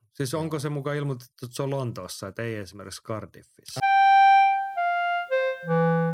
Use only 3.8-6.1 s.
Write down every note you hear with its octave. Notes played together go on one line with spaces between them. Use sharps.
G5
F5
C5
E3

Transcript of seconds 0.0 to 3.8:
Siis onko se mukaan ilmoitettu, että se on Lontoossa, että ei esimerkiksi Cardiffissa?